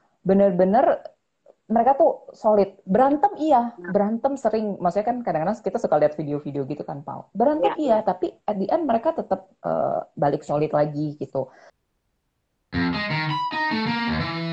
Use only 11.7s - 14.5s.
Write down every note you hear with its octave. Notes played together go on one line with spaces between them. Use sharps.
F2
G#3
D#3
B5
D#4
A3
A#3
D#2
E3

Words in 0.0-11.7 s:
bener-bener mereka tuh solid. Berantem iya, nah. berantem sering. Maksudnya kan kadang-kadang kita suka lihat video-video gitu kan, Pau. Berantem ya. iya, tapi at the end mereka tetap uh, balik solid lagi gitu.